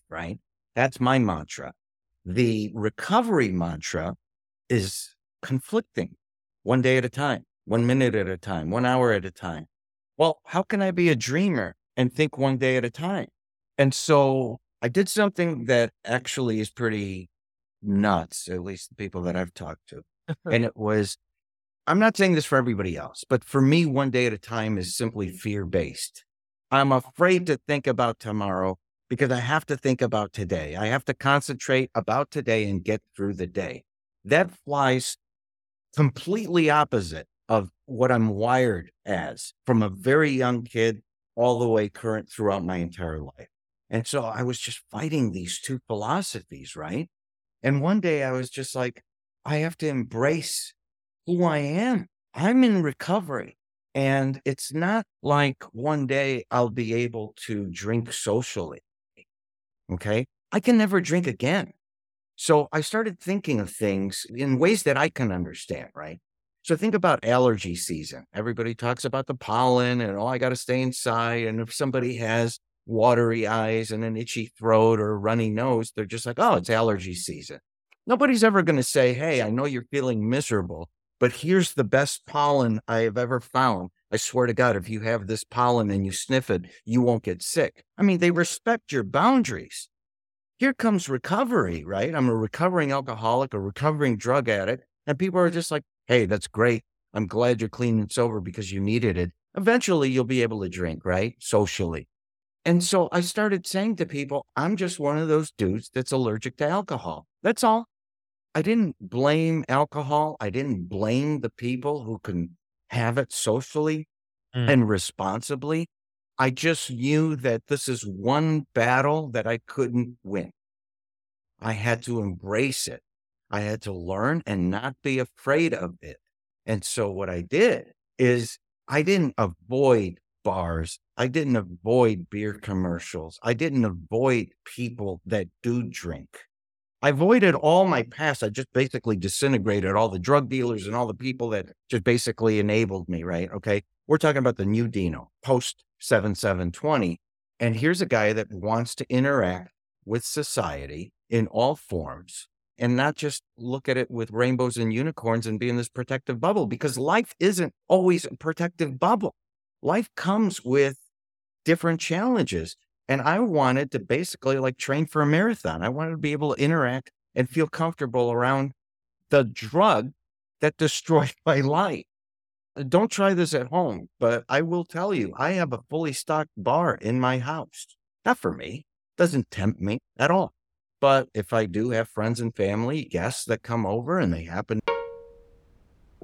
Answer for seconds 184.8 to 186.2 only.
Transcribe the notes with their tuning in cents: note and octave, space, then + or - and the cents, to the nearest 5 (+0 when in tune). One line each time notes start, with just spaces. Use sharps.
A#4 +0 C#5 -20 A#5 +0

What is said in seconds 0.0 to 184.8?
Right. That's my mantra. The recovery mantra is conflicting one day at a time, one minute at a time, one hour at a time. Well, how can I be a dreamer and think one day at a time? And so I did something that actually is pretty nuts, at least the people that I've talked to. and it was I'm not saying this for everybody else, but for me, one day at a time is simply fear based. I'm afraid to think about tomorrow because I have to think about today. I have to concentrate about today and get through the day. That flies completely opposite of what I'm wired as from a very young kid all the way current throughout my entire life. And so I was just fighting these two philosophies, right? And one day I was just like, I have to embrace who I am. I'm in recovery. And it's not like one day I'll be able to drink socially. Okay. I can never drink again. So I started thinking of things in ways that I can understand, right? So think about allergy season. Everybody talks about the pollen and, oh, I got to stay inside. And if somebody has watery eyes and an itchy throat or runny nose, they're just like, oh, it's allergy season. Nobody's ever going to say, hey, I know you're feeling miserable but here's the best pollen I have ever found. I swear to God, if you have this pollen and you sniff it, you won't get sick. I mean, they respect your boundaries. Here comes recovery, right? I'm a recovering alcoholic, a recovering drug addict. And people are just like, hey, that's great. I'm glad you're clean and sober because you needed it. Eventually, you'll be able to drink, right? Socially. And so I started saying to people, I'm just one of those dudes that's allergic to alcohol. That's all. I didn't blame alcohol. I didn't blame the people who can have it socially mm. and responsibly. I just knew that this is one battle that I couldn't win. I had to embrace it. I had to learn and not be afraid of it. And so what I did is I didn't avoid bars. I didn't avoid beer commercials. I didn't avoid people that do drink. I avoided all my past. I just basically disintegrated all the drug dealers and all the people that just basically enabled me, right? Okay. We're talking about the new Dino post 7720. And here's a guy that wants to interact with society in all forms and not just look at it with rainbows and unicorns and be in this protective bubble because life isn't always a protective bubble. life comes with different challenges. And I wanted to basically like train for a marathon. I wanted to be able to interact and feel comfortable around the drug that destroyed my life. Uh, don't try this at home, but I will tell you, I have a fully stocked bar in my house. Not for me, doesn't tempt me at all. But if I do have friends and family, guests that come over and they happen